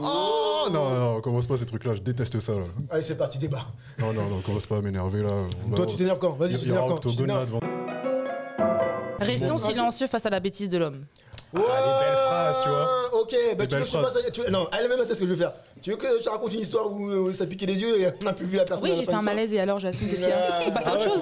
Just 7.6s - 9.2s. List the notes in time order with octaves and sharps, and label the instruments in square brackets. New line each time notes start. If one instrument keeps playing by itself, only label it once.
[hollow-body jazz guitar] E3 F#3 B3
D#5 F5 F#5
C4 C#5
C#5 F5
[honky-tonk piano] G1 E5 D6 [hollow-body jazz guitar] A2 F3 F#3
[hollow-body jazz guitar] B1 B4 [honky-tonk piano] C5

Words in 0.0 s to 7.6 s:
Oh non, non, non, commence pas ces trucs-là, je déteste ça là. Allez, c'est parti, débat. Non, non, non, commence pas à m'énerver là. On Toi, tu t'énerves quand? Vas-y, tu t'énerves quand?